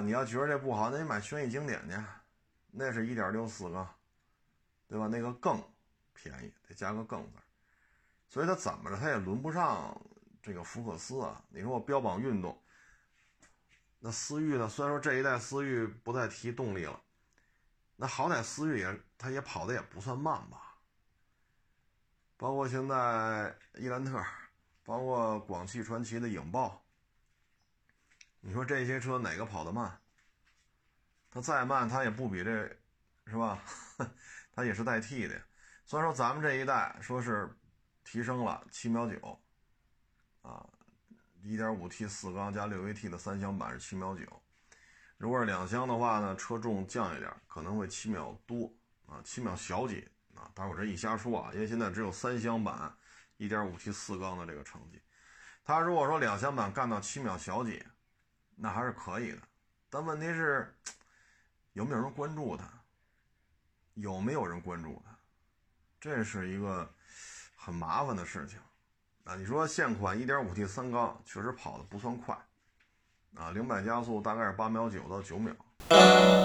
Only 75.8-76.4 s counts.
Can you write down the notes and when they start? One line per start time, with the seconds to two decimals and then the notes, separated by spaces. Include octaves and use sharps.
75.91 E3
75.94 G#3
75.97 F#3
76.00 D4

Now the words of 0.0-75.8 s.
你要觉得这不好，那你买轩逸经典去，那是一点六四缸，对吧？那个更便宜，得加个更字。所以它怎么着，它也轮不上这个福克斯啊。你说我标榜运动，那思域呢？虽然说这一代思域不再提动力了，那好歹思域也，它也跑的也不算慢吧。包括现在伊兰特，包括广汽传祺的影豹，你说这些车哪个跑得慢？它再慢，它也不比这，是吧？它也是代替的。虽然说咱们这一代说是提升了七秒九，啊，一点五 T 四缸加六 AT 的三厢版是七秒九，如果是两厢的话呢，车重降一点，可能会七秒多啊，七秒小几啊。当然我这一瞎说啊，因为现在只有三厢版 一点五 T 四缸的这个成绩，它如果说两厢版干到七秒小几，那还是可以的。但问题是，有没有人关注它？有没有人关注它？这是一个很麻烦的事情啊！你说现款 1.5T 三缸确实跑的不算快 啊，零百加速大概是八秒九到九秒，